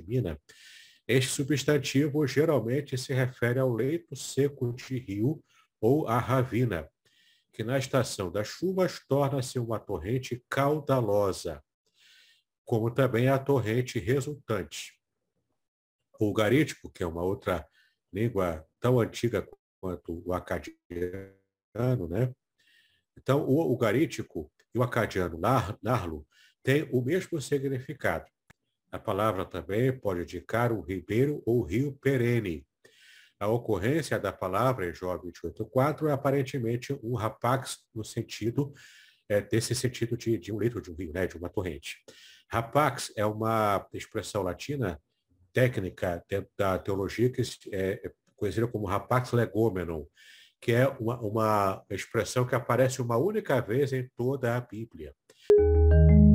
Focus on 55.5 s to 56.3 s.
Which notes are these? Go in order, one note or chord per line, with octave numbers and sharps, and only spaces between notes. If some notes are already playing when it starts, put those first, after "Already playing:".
Already playing: G#4
D#2
D#2
D#3
G#3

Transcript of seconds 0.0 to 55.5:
mina, este substantivo geralmente se refere ao leito seco de rio ou à ravina, que na estação das chuvas torna-se uma torrente caudalosa, como também a torrente resultante. O garítico, que é uma outra língua tão antiga quanto o acadiano, né? Então, o, o garítico e o acadiano narlo têm o mesmo significado. A palavra também pode indicar um ribeiro ou rio perene. A ocorrência da palavra em Jó 28.4 é aparentemente um rapax no sentido, é, desse sentido de, de um litro de um rio, né, de uma torrente. Rapax é uma expressão latina técnica da teologia que é conhecida como rapax legomenon, que é uma, uma expressão que aparece uma única vez em toda a Bíblia.